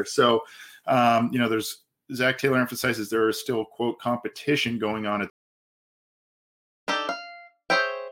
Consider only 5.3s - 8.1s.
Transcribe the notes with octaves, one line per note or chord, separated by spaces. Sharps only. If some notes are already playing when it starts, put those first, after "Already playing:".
D4 D#4 G4 A4
F5
G#4 C5 C#5 E5 G5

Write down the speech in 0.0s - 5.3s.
So, um, you know, there's Zac Taylor emphasizes there is still quote competition going on at